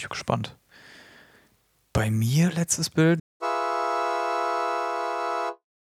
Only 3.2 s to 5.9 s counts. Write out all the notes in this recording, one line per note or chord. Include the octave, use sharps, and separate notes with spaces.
F4 G#4 B4 E5 C#6 E6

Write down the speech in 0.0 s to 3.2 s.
ich gespannt. Bei mir letztes Bild,